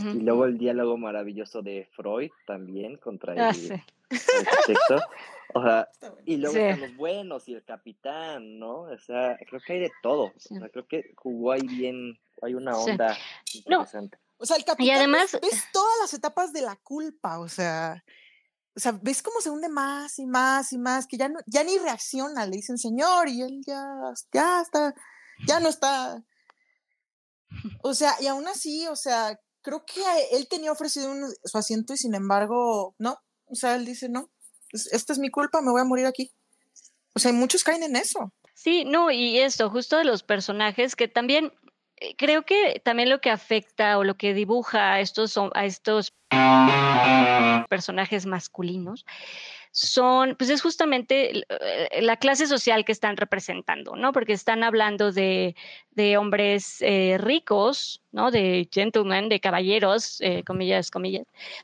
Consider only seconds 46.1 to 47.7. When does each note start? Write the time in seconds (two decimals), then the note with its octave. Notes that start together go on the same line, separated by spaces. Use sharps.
46.33 C3
46.67 C#3
46.94 B2
47.03 C3
47.20 B2
47.38 A#2